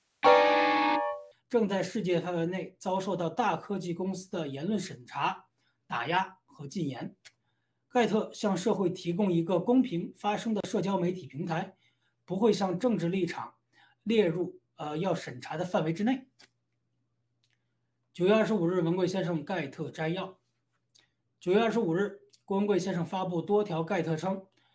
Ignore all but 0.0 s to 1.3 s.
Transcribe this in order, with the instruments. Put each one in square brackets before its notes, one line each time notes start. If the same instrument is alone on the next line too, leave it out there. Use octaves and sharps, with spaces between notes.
[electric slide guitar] D4 D#4 [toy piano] B4 G5 [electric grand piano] D5 A#5 C#6 [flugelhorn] G#5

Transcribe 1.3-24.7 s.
正在世界范围内遭受到大科技公司的言论审查、打压和禁言。盖特向社会提供一个公平发声的社交媒体平台，不会向政治立场列入呃要审查的范围之内。九月二十五日，文贵先生盖特摘要。九月二十五日，郭文贵先生发布多条盖特称，